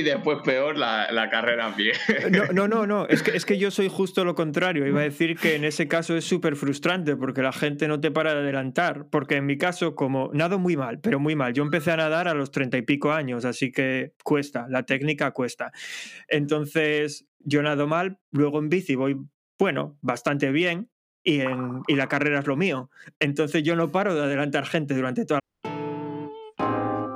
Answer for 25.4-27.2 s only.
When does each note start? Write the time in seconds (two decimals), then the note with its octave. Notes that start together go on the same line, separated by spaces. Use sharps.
25.65 A#2 D3 E3 A4
26.59 A1 A#2 B3 C4 D#4 F4 G4 G#4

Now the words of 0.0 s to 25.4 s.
después peor la, la carrera a pie. No, no, no, no. Es que, es que yo soy justo lo contrario. Iba a decir que en ese caso es súper frustrante porque la gente no te para de adelantar. Porque en mi caso, como nado muy mal, pero muy mal. Yo empecé a nadar a los treinta y pico años, así que cuesta, la técnica cuesta. Entonces, yo nado mal, luego en bici voy, bueno, bastante bien. Y, en- y la carrera es lo mío. Entonces yo no paro de adelantar gente durante toda